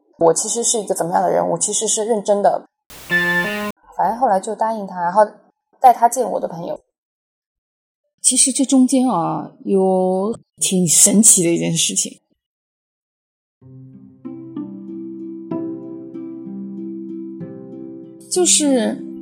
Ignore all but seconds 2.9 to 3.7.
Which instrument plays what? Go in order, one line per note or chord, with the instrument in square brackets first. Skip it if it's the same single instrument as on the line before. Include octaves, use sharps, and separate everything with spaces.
[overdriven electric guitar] F3 [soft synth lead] A6
[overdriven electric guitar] G#3